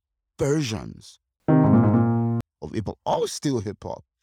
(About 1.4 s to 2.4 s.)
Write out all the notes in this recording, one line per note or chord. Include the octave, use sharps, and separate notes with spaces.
C3 D#3
G#2 C3
A#2
G#2
A#2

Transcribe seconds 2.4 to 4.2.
of hip hop, all still hip hop.